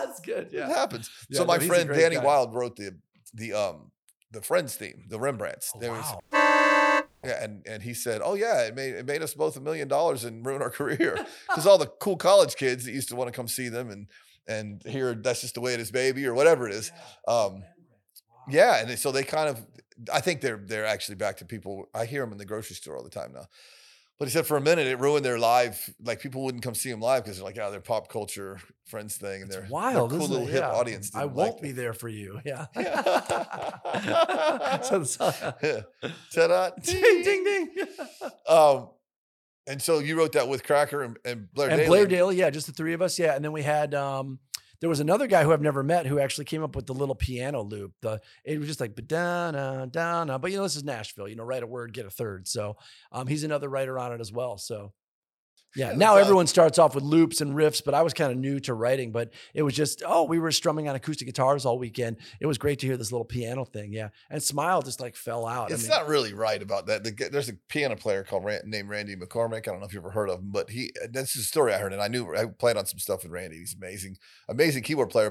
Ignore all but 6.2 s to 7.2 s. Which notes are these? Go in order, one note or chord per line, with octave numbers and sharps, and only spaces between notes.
D4 D#4 C5 C#5 A5 B5